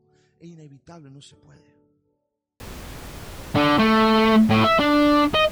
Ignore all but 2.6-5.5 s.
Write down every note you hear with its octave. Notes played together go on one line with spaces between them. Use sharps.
D3
A3
A2
E5
D4
D#5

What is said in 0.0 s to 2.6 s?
Es inevitable, no se puede.